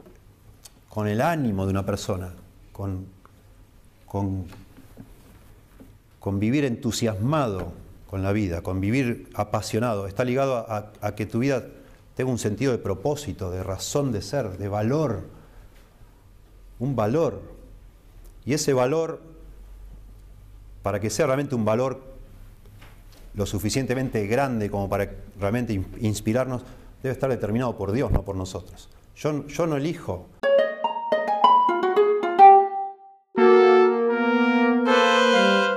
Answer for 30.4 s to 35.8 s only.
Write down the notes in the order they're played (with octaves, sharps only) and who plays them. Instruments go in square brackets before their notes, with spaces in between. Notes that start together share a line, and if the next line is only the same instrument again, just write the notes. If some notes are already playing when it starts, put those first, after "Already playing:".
[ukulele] C#5
D#5
A#5
D#5
G#5
B5
F4
F#4
G#4
F4
G4
[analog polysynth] A#3 [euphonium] F#4 [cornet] A4
[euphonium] B3 [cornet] A#4
[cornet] A4 [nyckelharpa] B4 C5
[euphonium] G3 [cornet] F5